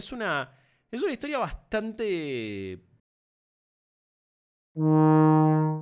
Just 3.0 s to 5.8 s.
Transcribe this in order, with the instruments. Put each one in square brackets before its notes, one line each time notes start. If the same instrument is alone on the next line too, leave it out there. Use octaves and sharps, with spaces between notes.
[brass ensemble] D#3